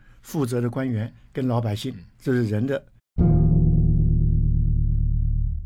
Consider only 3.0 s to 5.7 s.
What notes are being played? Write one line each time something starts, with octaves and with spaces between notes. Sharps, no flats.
D1 D#2 F3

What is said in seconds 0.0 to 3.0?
负责的官员跟老百姓，这是人的